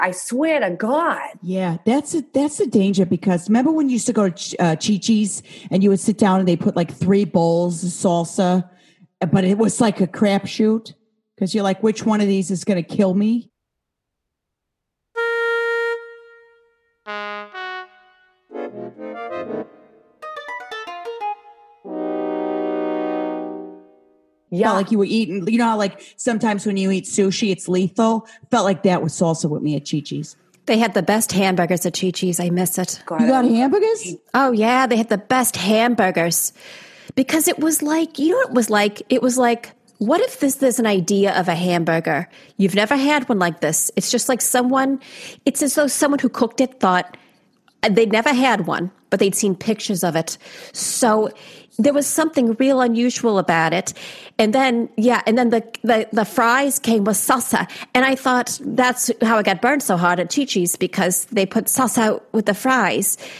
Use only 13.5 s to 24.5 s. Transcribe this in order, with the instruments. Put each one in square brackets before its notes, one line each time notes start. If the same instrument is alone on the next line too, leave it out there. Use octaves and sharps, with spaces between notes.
[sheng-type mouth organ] A#4
[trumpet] G#3
F#4
[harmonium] B3 C#4 D4 F4 G#4 A4
B2 F3 G#3
A3 C4 D#4
A#3 D5 F5
F2 G#2 F4 C5 D#5 E5
A2 D3 D#3 G#3 A3 B3
[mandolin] D#5
D5
B5
F#5
A4
F4
A#4
G#4
[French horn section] F#3 B3 D#4 G4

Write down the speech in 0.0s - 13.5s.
I swear to God. Yeah, that's a, that's the danger because remember when you used to go to uh, Chi Chi's and you would sit down and they put like three bowls of salsa, but it was like a crapshoot. Because you're like, which one of these is going to kill me?